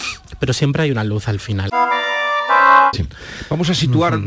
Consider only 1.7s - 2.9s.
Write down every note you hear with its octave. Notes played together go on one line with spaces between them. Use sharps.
B3 E4 F5
D5 A#5 D6
C#4 B4 C5 E5